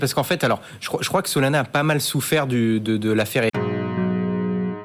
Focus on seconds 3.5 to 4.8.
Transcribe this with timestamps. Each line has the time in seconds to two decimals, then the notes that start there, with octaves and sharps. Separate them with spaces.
3.54 B1 G#2
3.97 F#3